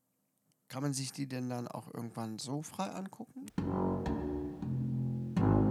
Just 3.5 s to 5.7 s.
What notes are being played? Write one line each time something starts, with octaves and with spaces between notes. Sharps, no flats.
F#1
D2
F1
G#1 C4